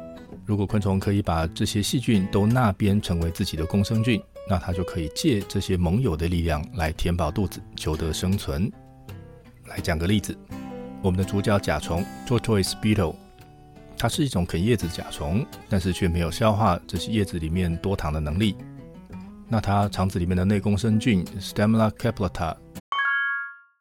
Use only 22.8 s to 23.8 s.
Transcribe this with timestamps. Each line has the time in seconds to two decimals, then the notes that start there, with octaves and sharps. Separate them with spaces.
22.92 C#6
22.99 G#6
23.05 F6